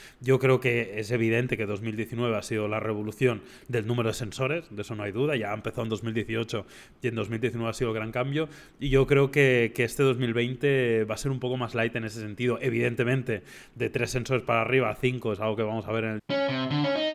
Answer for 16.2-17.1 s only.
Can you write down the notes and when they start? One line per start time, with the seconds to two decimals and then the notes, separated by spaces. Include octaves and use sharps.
16.30 C#4
16.48 C3
16.70 D3
16.83 C#4
16.95 D#4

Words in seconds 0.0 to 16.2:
Yo creo que es evidente que 2019 ha sido la revolución del número de sensores, de eso no hay duda, ya ha empezado en 2018 y en 2019 ha sido el gran cambio, y yo creo que, que este 2020 va a ser un poco más light en ese sentido. Evidentemente, de tres sensores para arriba a cinco es algo que vamos a ver en el